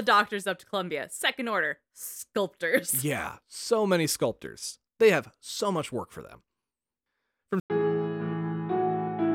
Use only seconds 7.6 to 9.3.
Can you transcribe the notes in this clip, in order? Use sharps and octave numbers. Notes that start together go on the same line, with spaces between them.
A2 E3 G#4
A2 E3
A2 E3 F#4
A2 E4